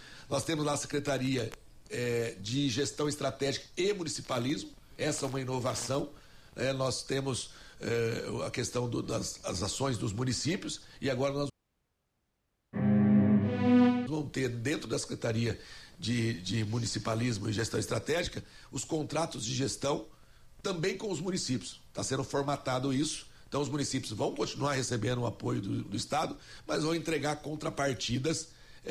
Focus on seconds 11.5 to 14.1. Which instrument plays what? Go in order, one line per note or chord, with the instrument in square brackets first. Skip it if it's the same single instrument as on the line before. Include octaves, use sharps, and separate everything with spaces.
[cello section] G#2 C3
[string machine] B3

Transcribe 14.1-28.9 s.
vamos ter dentro da Secretaria de, de municipalismo e gestão estratégica, os contratos de gestão também com os municípios. Está sendo formatado isso. Então, os municípios vão continuar recebendo o apoio do, do Estado, mas vão entregar contrapartidas